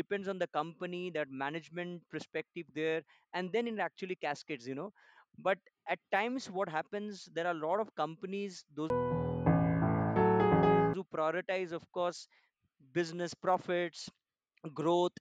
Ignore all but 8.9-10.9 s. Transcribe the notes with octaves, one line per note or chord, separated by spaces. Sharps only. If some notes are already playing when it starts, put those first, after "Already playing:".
Already playing: E2 B2 B4
E1
A1
A2
F#3 A4
G#4
A1
G#4